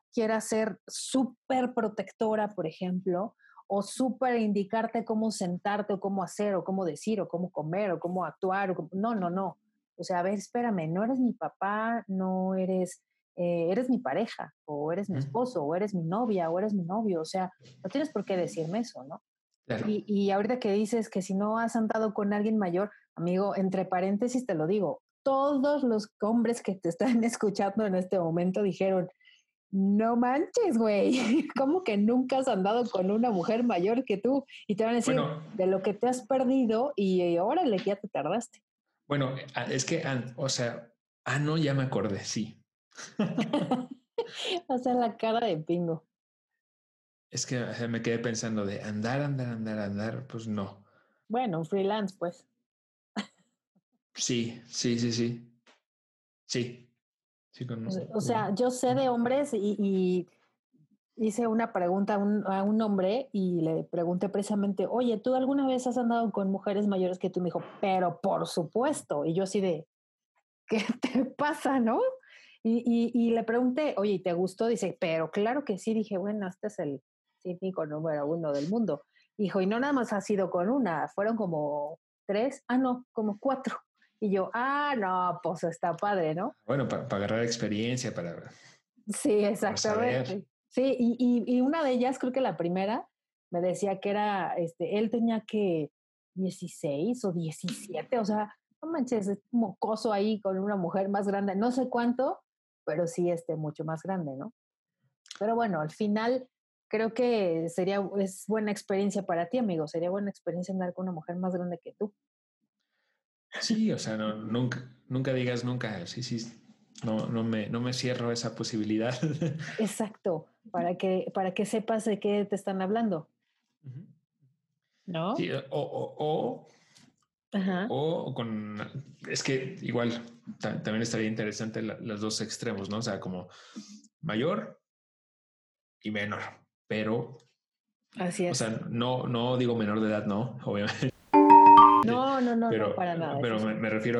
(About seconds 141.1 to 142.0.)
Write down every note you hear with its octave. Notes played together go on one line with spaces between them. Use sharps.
D4 G4 D5 A5
A#5
A#5
D6
C6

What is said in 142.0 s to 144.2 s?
No, no, no, pero, para nada. Pero me, refiero